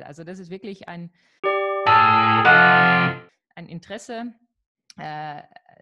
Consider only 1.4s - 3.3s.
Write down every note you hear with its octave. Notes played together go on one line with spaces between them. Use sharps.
G4 D5
A2 G#4 A5 E6 F6
C3 F3 F4 A4 D#5 F#5 C#7